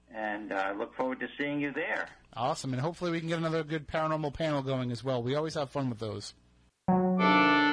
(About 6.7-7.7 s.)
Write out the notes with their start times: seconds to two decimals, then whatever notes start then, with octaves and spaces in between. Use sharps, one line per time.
6.88 F#3
7.19 D#2 C3 D4 A4 D6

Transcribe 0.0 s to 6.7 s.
And I uh, look forward to seeing you there. Awesome. And hopefully we can get another good paranormal panel going as well. We always have fun with those.